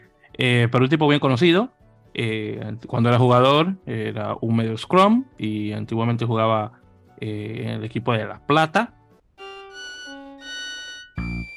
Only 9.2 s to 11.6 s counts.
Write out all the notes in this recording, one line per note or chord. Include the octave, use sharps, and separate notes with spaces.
G4 F6
F#6
C#4
F#6 A#6
A#1 D7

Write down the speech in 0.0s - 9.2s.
pero un tipo bien conocido. cuando era jugador era un medio scrum y antiguamente jugaba en el equipo de La Plata.